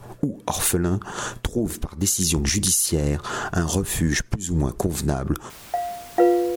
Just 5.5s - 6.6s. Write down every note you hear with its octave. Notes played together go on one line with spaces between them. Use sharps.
F5
F4 B4 F5